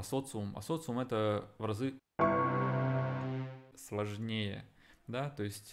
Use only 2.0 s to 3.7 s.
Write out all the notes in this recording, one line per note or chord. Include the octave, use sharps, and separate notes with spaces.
G1 C3 E4 C#6